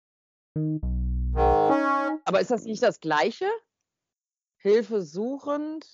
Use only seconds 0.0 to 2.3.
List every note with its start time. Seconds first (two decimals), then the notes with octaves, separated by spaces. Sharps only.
0.56 D#3
0.83 B1
1.35 G#2 D#3
1.69 C#4 D#4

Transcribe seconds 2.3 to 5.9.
Aber ist das nicht das Gleiche? Hilfe suchend.